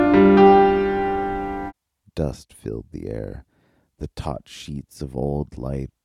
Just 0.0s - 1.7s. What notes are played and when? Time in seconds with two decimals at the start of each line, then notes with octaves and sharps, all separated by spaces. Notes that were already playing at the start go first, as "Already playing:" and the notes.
Already playing: D4 F4
0.14 G3
0.37 G4